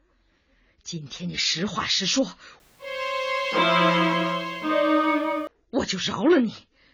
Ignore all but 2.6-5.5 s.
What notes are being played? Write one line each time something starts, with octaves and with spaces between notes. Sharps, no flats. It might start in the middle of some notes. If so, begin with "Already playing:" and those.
C5 C#5
F3 E4
D#4 D5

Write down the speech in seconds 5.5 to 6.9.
我就饶了你。